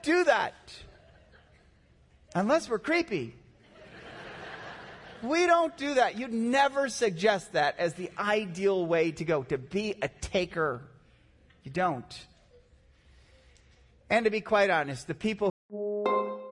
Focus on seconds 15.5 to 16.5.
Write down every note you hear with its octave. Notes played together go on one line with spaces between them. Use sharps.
G#3
C5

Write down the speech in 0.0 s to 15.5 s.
do that. Unless we're creepy. We don't do that. You'd never suggest that as the ideal way to go, to be a taker. You don't. And to be quite honest, the people